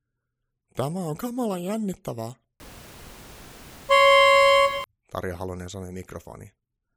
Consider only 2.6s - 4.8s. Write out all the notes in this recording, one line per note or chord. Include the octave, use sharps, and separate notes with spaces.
C#5 C6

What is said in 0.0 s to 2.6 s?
Tämä on kamalan jännittävää,